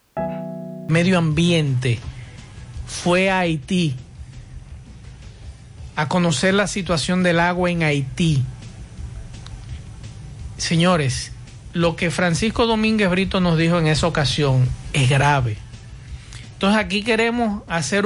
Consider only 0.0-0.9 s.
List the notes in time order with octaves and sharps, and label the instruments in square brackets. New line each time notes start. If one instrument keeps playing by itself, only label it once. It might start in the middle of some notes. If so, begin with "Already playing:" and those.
[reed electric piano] D#3 F#3 B3 F#4 [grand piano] E5 G#5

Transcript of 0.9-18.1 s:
Medio Ambiente, fue a Haití a conocer la situación del agua en Haití. Señores, lo que Francisco Domínguez Brito nos dijo en esa ocasión es grave. Entonces aquí queremos hacer